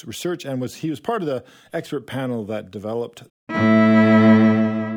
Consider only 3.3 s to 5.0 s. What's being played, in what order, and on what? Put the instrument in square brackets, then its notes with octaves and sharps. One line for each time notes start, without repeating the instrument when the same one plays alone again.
[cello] A2 E4